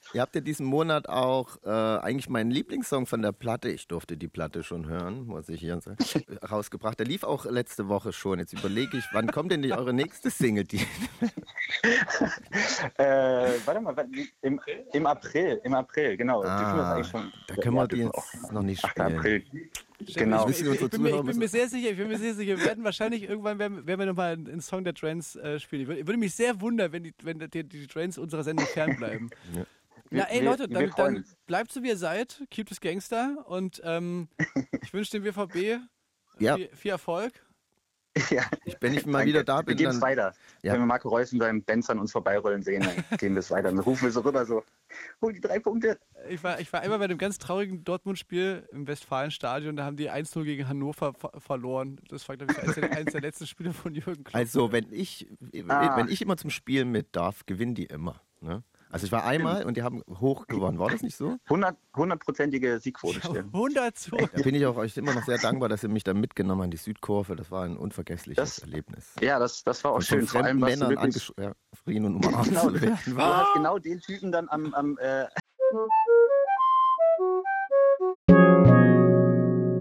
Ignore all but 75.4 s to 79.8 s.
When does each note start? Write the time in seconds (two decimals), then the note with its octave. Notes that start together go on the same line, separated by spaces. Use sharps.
75.59 C5
75.72 A3
75.88 A5
76.06 A#4
76.27 C#5
76.45 G5
76.57 C6
76.98 E5
77.18 F#4
77.43 G5
77.70 C#5
77.99 F#4
78.28 F3 F#3 C#4 G#4 C#5
78.65 B2 C#5 D#5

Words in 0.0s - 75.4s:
ihr habt ja diesen Monat auch äh, eigentlich meinen Lieblingssong von der Platte. Ich durfte die Platte schon hören, muss ich hier sagen, rausgebracht. Der lief auch letzte Woche schon. Jetzt überlege ich, wann kommt denn die, eure nächste Single? Die, Äh, warte mal, im, im April, im April, genau. Ah, schon, da können wir die jetzt noch nicht 8. spielen. April. Genau. Ich, wissen ich, ich, bin mir, ich bin mir sehr sicher, ich bin mir sehr sicher, wir werden wahrscheinlich irgendwann werden, werden wir nochmal einen Song der Trends äh, spielen. Ich würde, würde mich sehr wundern, wenn die, wenn die, die Trends unserer Sendung fernbleiben. Na ey Wir- Leute, dann, dann bleibt so wie ihr seid, keep es Gangster und ähm, ich wünsche dem BVB Ja. viel, viel Erfolg. Ja. wenn ich mal Danke. wieder da Wir bin, gehen es weiter. Ja. Wenn wir Marco Reus und seinen Benz an uns vorbeirollen sehen, dann gehen wir es weiter. Dann rufen wir so rüber so, hol die drei Punkte. Ich war, ich war einmal bei einem ganz traurigen Dortmund-Spiel im Westfalenstadion, da haben die 1-0 gegen Hannover ver verloren. Das war, glaube ich, eines der, eines der letzten Spiele von Jürgen Klopp. Also, wenn ich, Ah. wenn ich immer zum Spielen mit darf, gewinnen die immer. Ne? Also ich war einmal und die haben hoch gewonnen. War das nicht so? 100 hundertprozentige Siegquote stellen. 100 zu. Da bin ich auch euch immer noch sehr dankbar, dass ihr mich da mitgenommen habt an die Südkurve. Das war ein unvergessliches Das- Erlebnis. Ja, das, das war auch Und schön. Vor allem, fremden was du Männern wirklich, angeschrien und umarmt Genau, du hast genau den Typen dann am, am, äh,